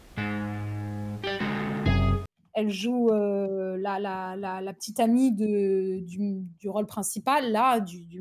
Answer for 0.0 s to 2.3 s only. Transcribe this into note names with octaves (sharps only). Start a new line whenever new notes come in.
G#2 G#3
G4 D5
D3 G#3 F#4
F#1 F#2 C3 G#4